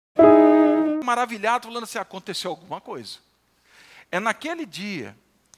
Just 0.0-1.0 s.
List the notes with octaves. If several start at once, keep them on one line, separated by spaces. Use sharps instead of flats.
D#4 E4 G#4